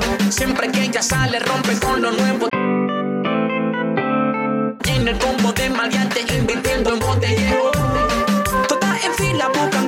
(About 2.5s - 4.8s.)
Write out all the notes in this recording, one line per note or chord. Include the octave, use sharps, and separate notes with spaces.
D3 G3 B3 C5
D5
E3 A3 C4 D5
C5
B4
D3 A3 C4 G4
A4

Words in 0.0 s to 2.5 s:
Siempre que ella sale, rompe con lo nuevo.